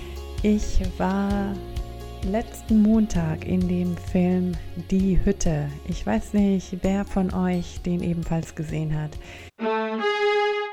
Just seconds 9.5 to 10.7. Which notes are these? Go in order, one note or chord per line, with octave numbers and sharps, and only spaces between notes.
A3
G#4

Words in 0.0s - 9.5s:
Ich war letzten Montag in dem Film Die Hütte. Ich weiß nicht, wer von euch den ebenfalls gesehen hat.